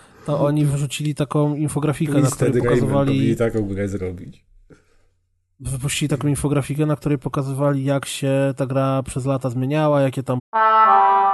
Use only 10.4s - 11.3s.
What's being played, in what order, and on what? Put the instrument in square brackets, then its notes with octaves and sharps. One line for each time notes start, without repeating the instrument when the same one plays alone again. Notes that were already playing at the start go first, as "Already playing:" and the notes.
[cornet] A3
G3